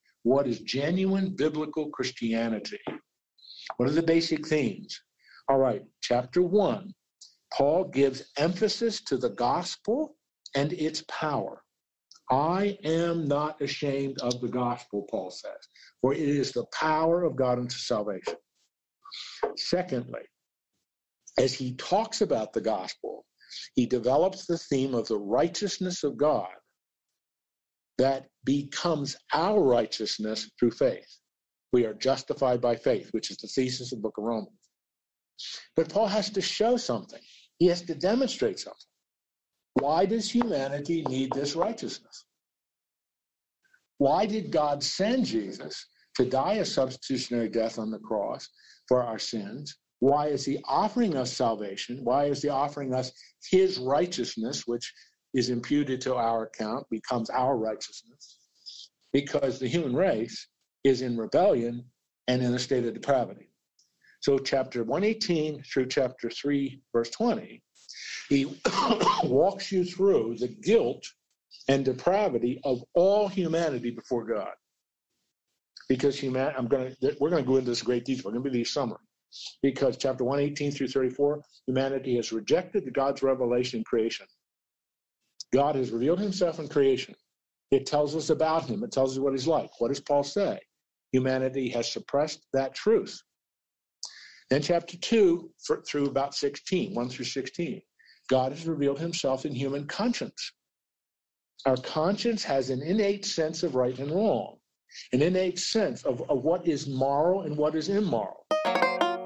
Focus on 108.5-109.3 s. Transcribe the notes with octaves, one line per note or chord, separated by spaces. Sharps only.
D#5
F#3 A#3 C#5
C#5
C5
F4